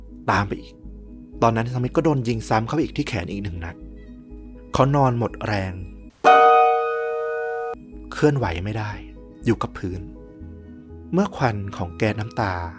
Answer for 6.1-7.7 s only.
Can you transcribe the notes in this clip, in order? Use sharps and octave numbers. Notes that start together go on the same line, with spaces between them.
A#4 D#5 F#5